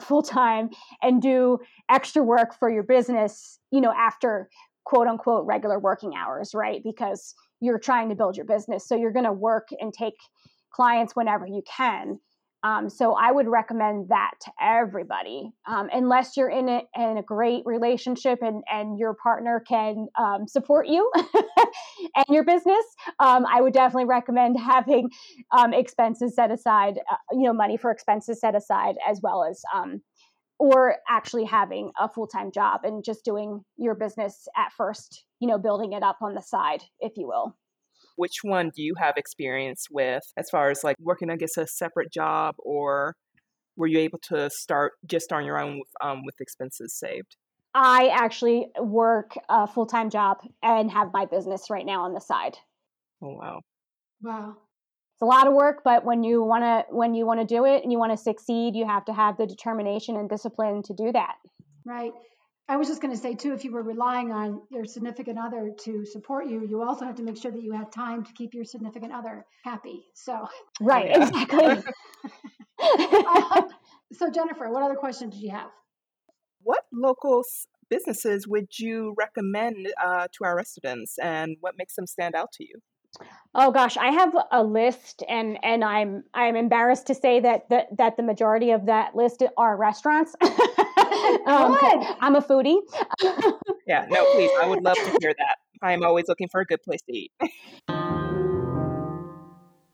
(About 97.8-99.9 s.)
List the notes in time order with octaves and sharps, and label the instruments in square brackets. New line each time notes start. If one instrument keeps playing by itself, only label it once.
[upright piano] D#3 [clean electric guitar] F3
[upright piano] D#2
F#3
F1
D#3